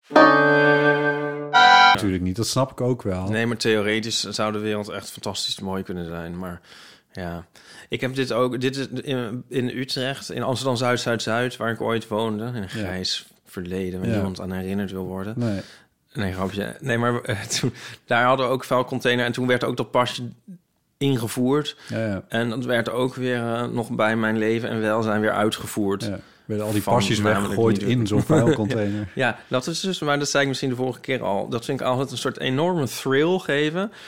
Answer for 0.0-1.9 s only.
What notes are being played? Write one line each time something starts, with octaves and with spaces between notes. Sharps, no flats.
D3 C#4 D#4 D5 G6
F#5 G5 B5 F6